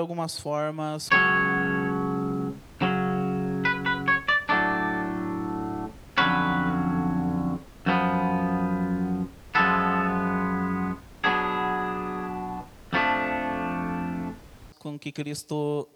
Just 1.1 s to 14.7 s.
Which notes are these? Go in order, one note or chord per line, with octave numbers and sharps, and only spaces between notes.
C#2 B2 F#3 C#4 C#5
C#3 F#3 C#4
B4
B4
C#5
D5
A2 F#3 A3 D4 D5
F2 D3 F#3 C#4 B4
F#2 F3 B3
F#2 F3 G#3 B3 A4
B2 F#3 B3 D4 G#4
F2 F3 A3 D4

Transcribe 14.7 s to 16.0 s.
com que Cristo